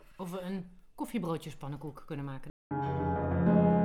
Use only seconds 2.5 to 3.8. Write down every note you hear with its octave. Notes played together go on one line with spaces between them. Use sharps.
C#3
F1
C#3
F2
F2
G#3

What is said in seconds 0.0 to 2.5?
of we een koffiebroodjespannenkoek kunnen maken.